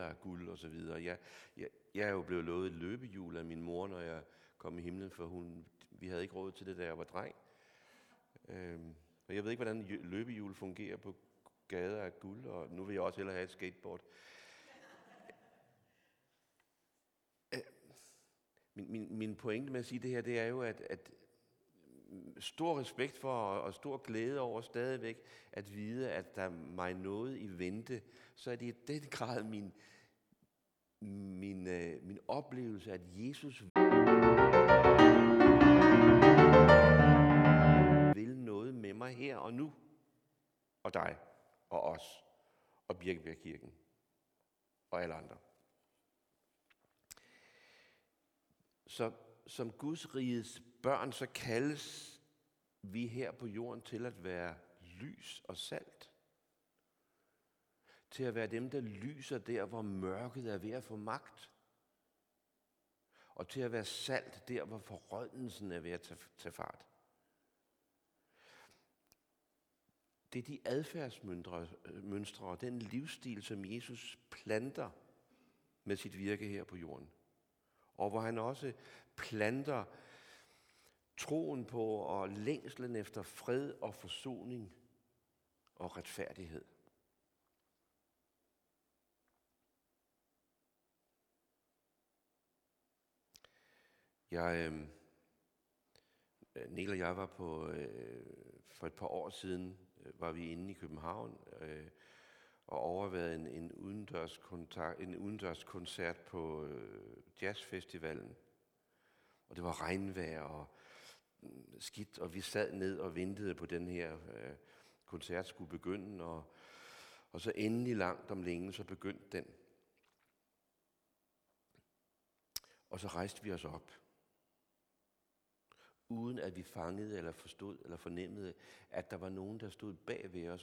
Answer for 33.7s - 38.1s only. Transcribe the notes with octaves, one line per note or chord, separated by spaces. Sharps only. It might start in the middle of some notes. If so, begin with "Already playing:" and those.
F#3 D#4 G4
A#2 D#4 G4
A#2 F#4 A4
C2 F#4 A4
C2 G4 A#4
F#3 A4 C5
C2 A#4 D5
C2 F#4 A4
A#2 D#4 G4
A#2
A#2
D4 F#4
C2
C2 D4
F#3
D#4
A#2
D#4
C2
D3 D#4 G4
D#2 F#4 A4
D#2 A4 C5
D#2 A#4 D5
D#2
D3
D3
D#2
D#2
D3
F#3
D3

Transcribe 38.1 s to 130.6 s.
vil noget med mig her og nu, og dig, og os, og Birkebjergkirken, og alle andre. Så som Guds rigets børn, så kaldes vi her på jorden til at være lys og salt. Til at være dem, der lyser der, hvor mørket er ved at få magt. Og til at være salt der, hvor forrådnelsen er ved at tage Det er de adfærdsmønstre og den livsstil, som Jesus planter med sit virke her på jorden. Og hvor han også planter troen på og længslen efter fred og forsoning og retfærdighed. Jeg, øhm, øh, Niel og jeg var på, øh, for et par år siden, øh, var vi inde i København øh, og overvejede en, en, udendørs kontakt, en udendørs koncert på øh, jazzfestivalen. Og det var regnvejr og mm, skidt, og vi sad ned og ventede på den her øh, koncert skulle begynde, og, og så endelig langt om længe, så begyndte den. Og så rejste vi os op uden at vi fangede eller forstod eller fornemmede, at der var nogen, der stod bag ved os